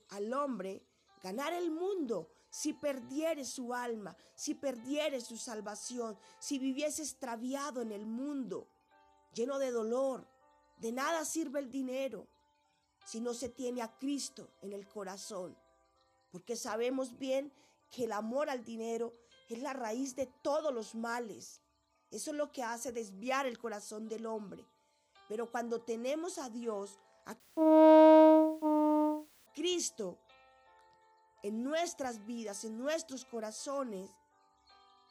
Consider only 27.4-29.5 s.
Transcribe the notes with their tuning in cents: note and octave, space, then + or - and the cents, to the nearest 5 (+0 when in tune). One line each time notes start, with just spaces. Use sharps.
D#4 +15
D#4 -45